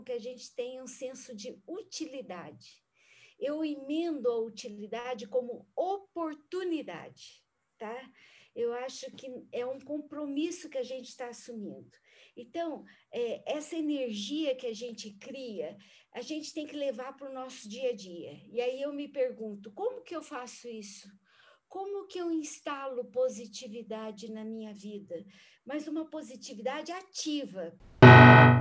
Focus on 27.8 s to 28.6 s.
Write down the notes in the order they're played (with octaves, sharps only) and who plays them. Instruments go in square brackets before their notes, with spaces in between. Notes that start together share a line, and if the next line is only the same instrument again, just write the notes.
[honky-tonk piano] G1 [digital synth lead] B2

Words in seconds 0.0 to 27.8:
que a gente tenha um senso de utilidade. Eu emendo a utilidade como oportunidade tá? Eu acho que é um compromisso que a gente está assumindo. Então, é, essa energia que a gente cria, a gente tem que levar para o nosso dia a dia. E aí eu me pergunto, como que eu faço isso? Como que eu instalo positividade na minha vida? Mas uma positividade ativa,